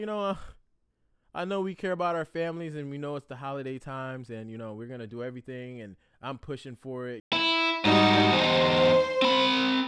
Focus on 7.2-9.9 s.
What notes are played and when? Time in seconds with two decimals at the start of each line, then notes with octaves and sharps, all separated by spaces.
7.33 E4
7.85 G#2 G3 D#4 F#4
8.32 E2 D#4 C5
9.22 C4 B5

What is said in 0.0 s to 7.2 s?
You know, uh, I know we care about our families and we know it's the holiday times and you know we're gonna do everything and I'm pushing for it.